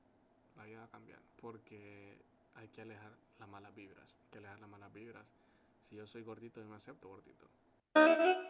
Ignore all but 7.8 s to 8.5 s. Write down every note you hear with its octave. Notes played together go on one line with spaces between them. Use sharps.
D#4
E4
E4
F#4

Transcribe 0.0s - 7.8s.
la vida va a cambiar. Porque hay que alejar las malas vibras, hay que alejar las malas vibras. Si yo soy gordito, yo me acepto gordito.